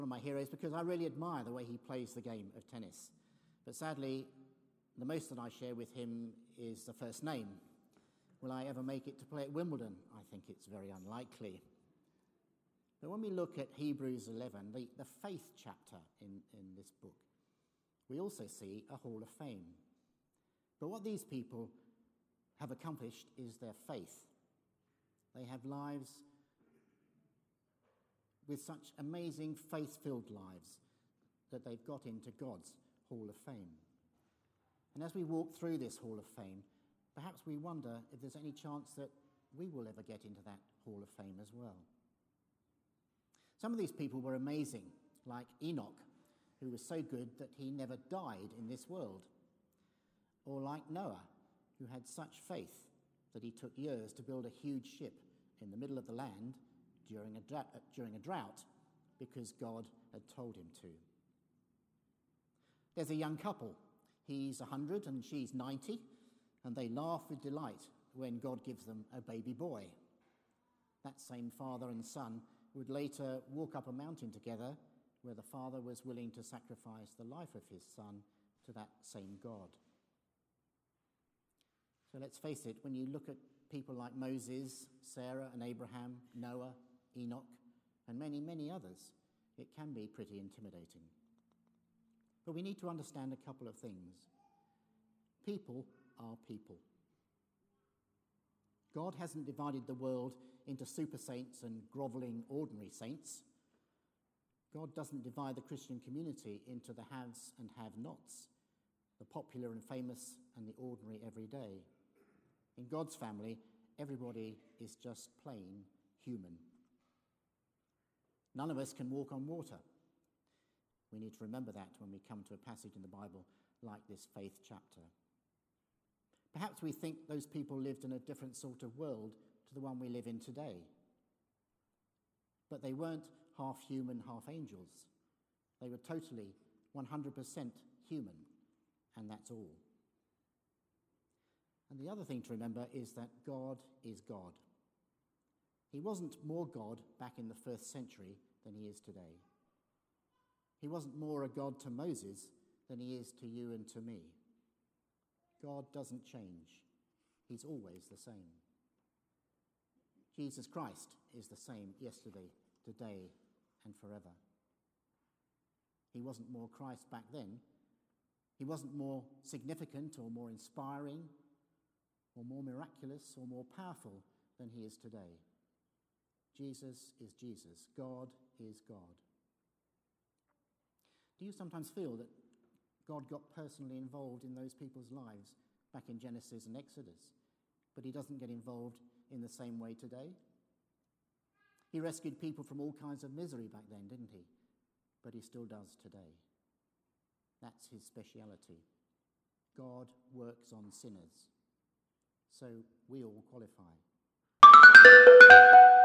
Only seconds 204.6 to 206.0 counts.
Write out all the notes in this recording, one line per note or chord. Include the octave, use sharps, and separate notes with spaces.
D6
E6
F#6
G6
B4 A6
B4
F#6
F#5 G6
F#5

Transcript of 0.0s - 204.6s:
one of my heroes because I really admire the way he plays the game of tennis. But sadly, the most that I share with him is the first name. Will I ever make it to play at Wimbledon? I think it's very unlikely. But when we look at Hebrews 11, the, the faith chapter in, in this book, we also see a hall of fame. But what these people have accomplished is their faith. They have lives with such amazing faith filled lives that they've got into God's hall of fame. And as we walk through this hall of fame, perhaps we wonder if there's any chance that we will ever get into that hall of fame as well. Some of these people were amazing, like Enoch, who was so good that he never died in this world, or like Noah, who had such faith that he took years to build a huge ship in the middle of the land during a, dra- uh, during a drought because God had told him to. There's a young couple. He's 100 and she's 90, and they laugh with delight when God gives them a baby boy. That same father and son would later walk up a mountain together where the father was willing to sacrifice the life of his son to that same God. So let's face it, when you look at people like Moses, Sarah, and Abraham, Noah, Enoch, and many, many others, it can be pretty intimidating. But we need to understand a couple of things. People are people. God hasn't divided the world into super saints and grovelling ordinary saints. God doesn't divide the Christian community into the haves and have nots, the popular and famous and the ordinary everyday. In God's family, everybody is just plain human. None of us can walk on water. We need to remember that when we come to a passage in the Bible like this faith chapter. Perhaps we think those people lived in a different sort of world to the one we live in today. But they weren't half human, half angels. They were totally 100% human, and that's all. And the other thing to remember is that God is God. He wasn't more God back in the first century than he is today. He wasn't more a God to Moses than he is to you and to me. God doesn't change, He's always the same. Jesus Christ is the same yesterday, today, and forever. He wasn't more Christ back then. He wasn't more significant or more inspiring or more miraculous or more powerful than he is today. Jesus is Jesus. God is God. Do you sometimes feel that God got personally involved in those people's lives back in Genesis and Exodus, but he doesn't get involved in the same way today? He rescued people from all kinds of misery back then, didn't he? But he still does today. That's his speciality. God works on sinners. So we all qualify